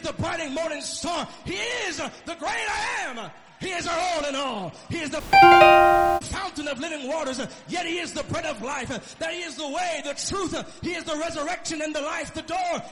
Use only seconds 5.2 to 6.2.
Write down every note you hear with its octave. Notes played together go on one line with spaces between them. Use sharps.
G5
F4
F5
D#5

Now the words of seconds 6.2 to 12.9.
fountain of living waters. Yet he is the bread of life. That he is the way, the truth. He is the resurrection and the life, the door